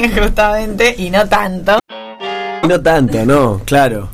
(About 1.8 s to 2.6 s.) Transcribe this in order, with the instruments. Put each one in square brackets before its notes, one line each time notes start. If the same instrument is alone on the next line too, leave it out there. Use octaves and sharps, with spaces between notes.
[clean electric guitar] A3 C#5 [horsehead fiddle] A#5
[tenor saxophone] G3 [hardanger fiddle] G#3 G#4 [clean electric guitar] A#4 [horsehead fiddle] F5